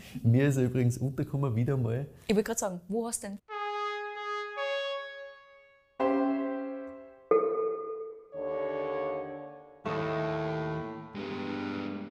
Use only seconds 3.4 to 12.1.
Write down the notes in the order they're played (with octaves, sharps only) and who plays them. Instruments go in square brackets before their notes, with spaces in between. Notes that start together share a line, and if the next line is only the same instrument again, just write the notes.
[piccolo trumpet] G#4
G#4
C#5
[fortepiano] C#4 G4 C5 E5 C6
[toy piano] A4
[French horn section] D#2 D3 C#5
[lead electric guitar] D#2 [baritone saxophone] A2 [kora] A3 A4 D#5
[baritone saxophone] G2 [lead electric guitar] G#3 B3